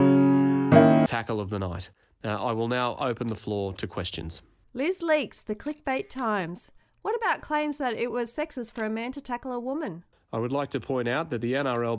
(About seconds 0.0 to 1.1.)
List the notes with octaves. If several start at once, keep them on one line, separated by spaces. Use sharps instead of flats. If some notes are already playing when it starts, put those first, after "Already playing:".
Already playing: C#3 F#3 C#4
D#3 A#3 C#4 E4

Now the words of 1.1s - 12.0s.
tackle of the night. Uh, I will now open the floor to questions. Liz leaks the clickbait times. What about claims that it was sexist for a man to tackle a woman? I would like to point out that the NRL